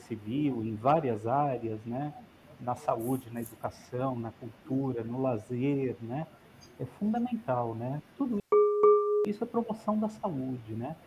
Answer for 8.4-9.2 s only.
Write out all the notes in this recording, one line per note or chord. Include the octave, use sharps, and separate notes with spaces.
G#4
G#4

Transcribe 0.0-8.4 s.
civil em várias áreas, né? Na saúde, na educação, na cultura, no lazer, né? é fundamental, né? Tudo